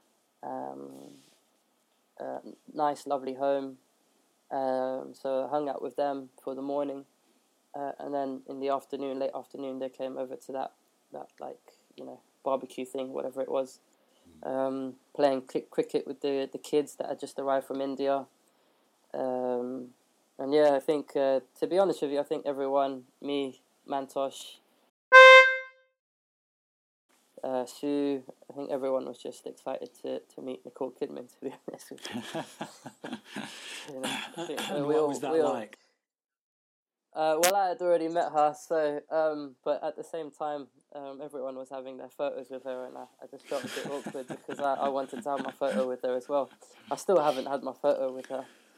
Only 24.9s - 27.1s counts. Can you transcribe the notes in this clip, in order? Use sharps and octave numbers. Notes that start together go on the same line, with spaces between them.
C5